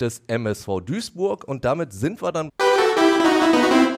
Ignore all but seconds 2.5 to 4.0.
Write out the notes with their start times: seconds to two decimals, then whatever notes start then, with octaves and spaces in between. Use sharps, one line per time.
2.60 G4 B4
2.72 G4
2.78 F#4 A4
2.97 E4 G4
3.20 E4
3.25 D#4 F#4
3.42 E4
3.53 B3 D#4
3.63 F#4
3.71 C4 E4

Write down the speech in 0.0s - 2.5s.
des MSV Duisburg. Und damit sind wir dann